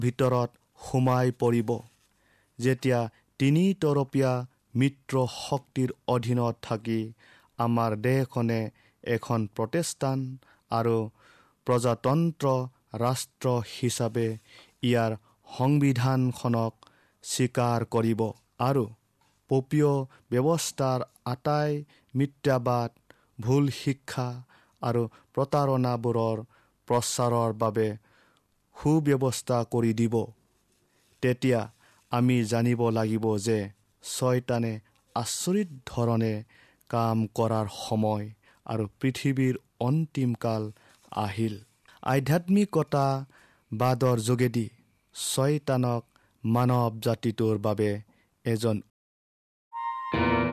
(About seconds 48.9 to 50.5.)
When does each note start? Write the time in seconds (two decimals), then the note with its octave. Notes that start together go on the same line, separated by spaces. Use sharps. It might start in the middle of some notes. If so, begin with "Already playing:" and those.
49.74 A#5 C6
50.14 E2 A#2 E3